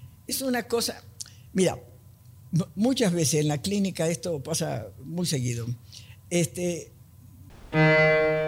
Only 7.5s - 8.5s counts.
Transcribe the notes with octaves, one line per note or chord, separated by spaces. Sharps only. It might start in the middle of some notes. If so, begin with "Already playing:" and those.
D#3